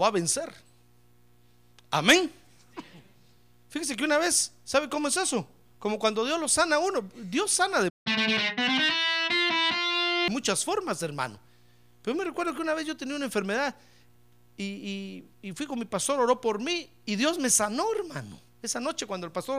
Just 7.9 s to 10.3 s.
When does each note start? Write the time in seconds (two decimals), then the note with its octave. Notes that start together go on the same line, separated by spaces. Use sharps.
8.07 A3
8.17 A3
8.28 A3
8.38 G#3
8.58 B3
8.69 C4
8.79 D#4
8.89 E4
9.30 F4
9.51 E4
9.71 F4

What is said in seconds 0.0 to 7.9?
va a vencer. Amén. Fíjese que una vez, ¿sabe cómo es eso? Como cuando Dios lo sana a uno. Dios sana de